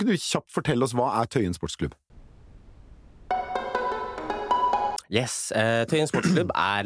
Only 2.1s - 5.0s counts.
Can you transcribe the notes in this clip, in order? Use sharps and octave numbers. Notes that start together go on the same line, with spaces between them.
F#5
C5
B4
A4
D#3
G#4
B5
G#5